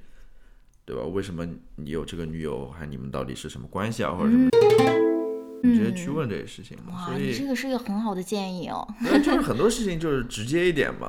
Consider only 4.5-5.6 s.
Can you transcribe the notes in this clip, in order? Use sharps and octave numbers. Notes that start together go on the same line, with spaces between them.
A#4
G#4
A4
C4
E4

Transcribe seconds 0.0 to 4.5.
对吧？为什么你有这个女友，还你们到底是什么关系啊，或者什么？